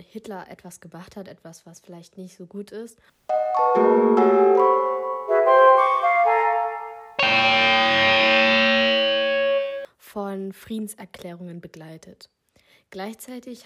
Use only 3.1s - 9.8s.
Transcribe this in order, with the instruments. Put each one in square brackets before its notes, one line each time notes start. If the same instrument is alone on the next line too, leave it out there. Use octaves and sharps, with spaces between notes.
[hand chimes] D#5 F#5
B4 A5 C#6
A3 A#3 F#4 G#4 A#4
G4 A4 C#5 F#5 G#5 E6
C5 B5 C#6
[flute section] F#4 G#4 B4 E5
C5 G5 C6
C#6 D6
F5 C#6
A4 G#5 A#5
[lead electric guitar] C#5 G5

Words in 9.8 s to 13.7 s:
von Friedenserklärungen begleitet. Gleichzeitig